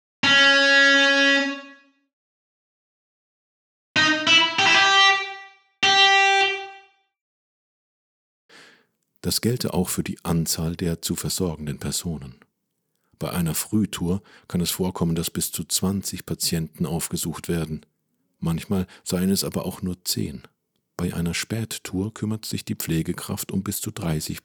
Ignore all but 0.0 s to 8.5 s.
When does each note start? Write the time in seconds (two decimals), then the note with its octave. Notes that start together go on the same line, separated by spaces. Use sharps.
0.24 C#4
3.96 D#4
4.27 E4
4.59 G4
4.67 E4
4.74 G4
5.83 G4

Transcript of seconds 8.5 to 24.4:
Das gelte auch für die Anzahl der zu versorgenden Personen. Bei einer Frühtour kann es vorkommen, dass bis zu 20 Patienten aufgesucht werden. Manchmal seien es aber auch nur 10. Bei einer Spättour kümmert sich die Pflegekraft um bis zu 30